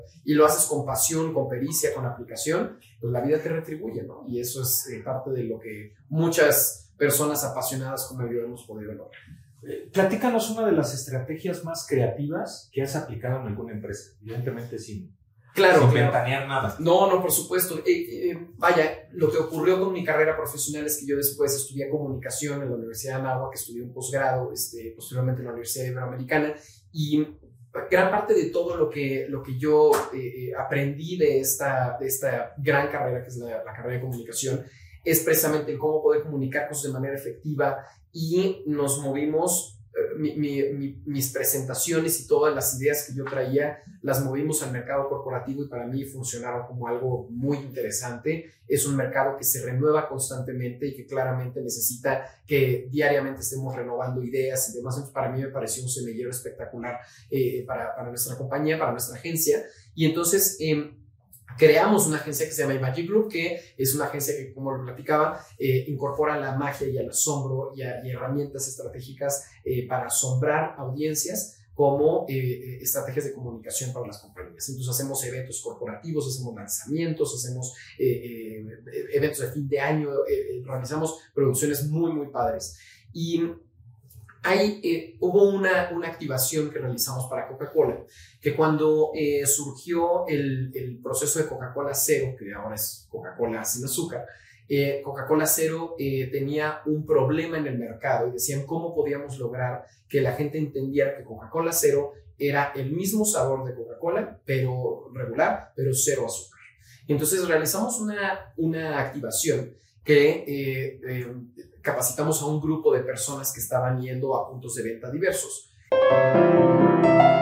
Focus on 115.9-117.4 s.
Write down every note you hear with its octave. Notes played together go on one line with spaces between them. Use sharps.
C5
C#5
C3 E5
E3 G3 C4 F4
C3
E3 G3 C4 F4
C3 E5
F5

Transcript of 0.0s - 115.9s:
y lo haces con pasión, con pericia, con aplicación, pues la vida te retribuye, ¿no? Y eso es eh, parte de lo que muchas personas apasionadas como yo hemos podido lograr. Eh, platícanos una de las estrategias más creativas que has aplicado en alguna empresa, evidentemente sin, claro, sin nada. No, no, por supuesto. Eh, vaya, lo que ocurrió con mi carrera profesional es que yo después estudié comunicación en la Universidad de Anáhuac, que estudié un posgrado, este, posteriormente en la Universidad Iberoamericana, y gran parte de todo lo que, lo que yo aprendí de esta, de esta gran carrera, que es la, la carrera de comunicación, es precisamente cómo poder comunicarnos de manera efectiva y nos movimos, mis presentaciones y todas las ideas que yo traía las movimos al mercado corporativo y para mí funcionaron como algo muy interesante. Es un mercado que se renueva constantemente y que claramente necesita que diariamente estemos renovando ideas y demás. Entonces, para mí me pareció un semillero espectacular eh, para, nuestra compañía, para nuestra agencia. Y entonces, eh, creamos una agencia que se llama Magic Group, que es una agencia que, como lo platicaba, eh, incorpora la magia y el asombro y, herramientas estratégicas eh, para asombrar audiencias como eh, estrategias de comunicación para las compañías. Entonces hacemos eventos corporativos, hacemos lanzamientos, hacemos eventos de fin de año, realizamos producciones muy, muy padres. Y hay, eh, hubo una, una, activación que realizamos para Coca-Cola, que cuando eh, surgió el, el, proceso de Coca-Cola Cero, que ahora es Coca-Cola sin azúcar, eh, Coca-Cola Cero tenía un problema en el mercado y decían cómo podíamos lograr que la gente entendiera que Coca-Cola Cero era el mismo sabor de Coca-Cola, pero regular, pero cero azúcar. Entonces realizamos una, una activación que capacitamos a un grupo de personas que estaban yendo a puntos de venta diversos.